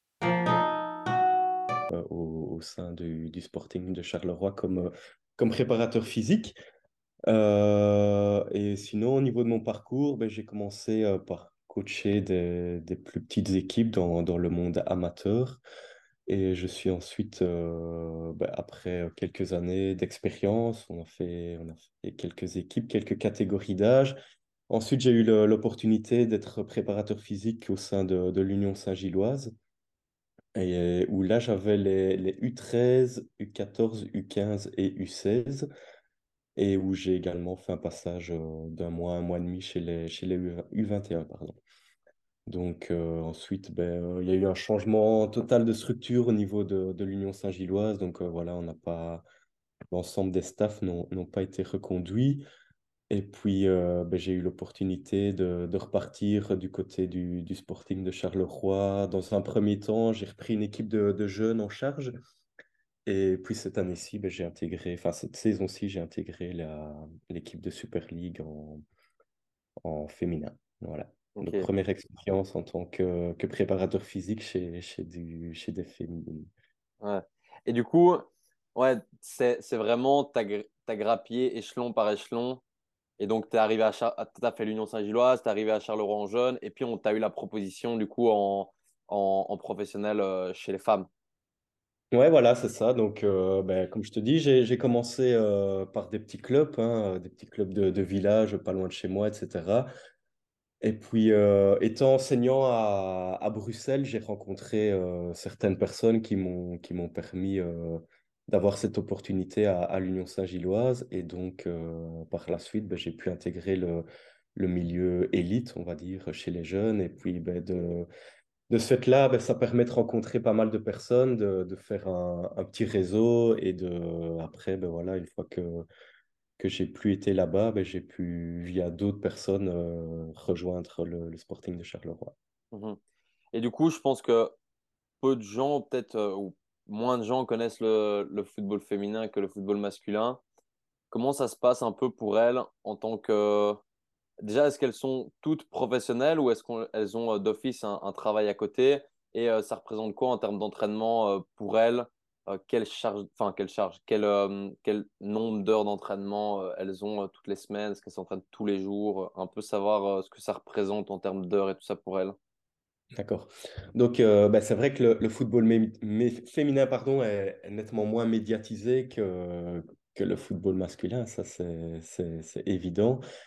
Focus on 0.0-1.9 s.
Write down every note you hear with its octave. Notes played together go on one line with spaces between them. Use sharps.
F3 A#3
D#4 A4
F#4
D5